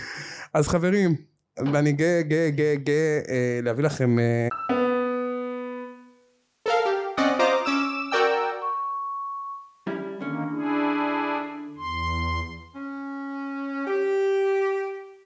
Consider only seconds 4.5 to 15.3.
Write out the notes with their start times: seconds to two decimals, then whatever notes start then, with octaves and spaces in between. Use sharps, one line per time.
4.51 E6
4.69 B3
6.66 A4 A#4 F5
6.85 G4
7.17 C4 C#4 D5 D#5 F#5
7.39 F4 C5 D#5 A#5 D6
7.65 C#4 D6 E6 E7
8.11 F#4 A#4 D5 G5 E6
8.62 C#6
9.87 G3 C#4 E4
10.21 D3 D#3 A#3 C#4
10.51 D4 E4 G#4
11.77 E2 C6
12.74 C#4
13.87 G4